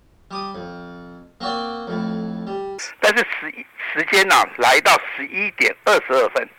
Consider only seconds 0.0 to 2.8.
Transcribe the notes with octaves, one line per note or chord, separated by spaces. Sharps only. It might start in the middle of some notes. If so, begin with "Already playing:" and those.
G3 D6 D#6
F2
A#3 C4 F#4 D5 G5
F2 A2
G3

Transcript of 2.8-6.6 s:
但是时时间呢、啊、来到十一点二十二分，